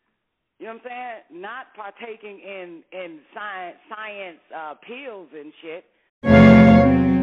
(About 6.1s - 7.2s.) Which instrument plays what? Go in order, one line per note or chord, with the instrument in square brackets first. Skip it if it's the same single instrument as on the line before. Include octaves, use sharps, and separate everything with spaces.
[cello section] E2 C3 F3 A3 C#5 F5
F#3 C4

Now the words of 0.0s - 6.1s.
You know what I'm saying? Not partaking in in science science uh, pills and shit,